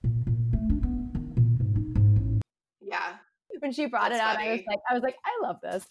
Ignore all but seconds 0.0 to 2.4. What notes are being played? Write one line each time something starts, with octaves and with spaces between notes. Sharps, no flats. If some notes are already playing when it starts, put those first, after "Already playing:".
A#2
A#2
A3
D4
B3
D#3
A#2
G#2
D#4
G#2
A1